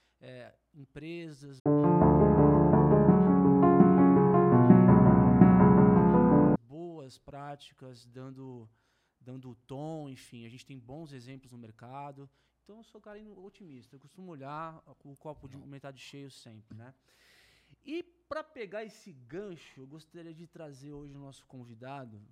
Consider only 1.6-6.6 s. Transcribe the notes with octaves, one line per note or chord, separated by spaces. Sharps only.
D3
F3
D2
G#3
D3
F3
D2
G#3
F#3
C#4
C#3
F4
F#3
C#4
C#3
F4
B2
F#3
C#2
C#2
B2
F#3
C#2
C#2
F3
B3
D3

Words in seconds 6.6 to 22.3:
boas práticas, dando, dando o tom, enfim, a gente tem bons exemplos no mercado. Então eu sou cara otimista, eu costumo olhar o copo de metade cheio sempre, né? E para pegar esse gancho, eu gostaria de trazer hoje o nosso convidado,